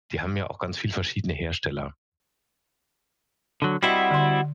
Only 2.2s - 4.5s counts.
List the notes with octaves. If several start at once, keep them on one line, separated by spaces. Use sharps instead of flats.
D3 F#3
G3 C4 E4 F#4 D#5
D3 C6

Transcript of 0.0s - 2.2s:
Die haben ja auch ganz viele verschiedene Hersteller.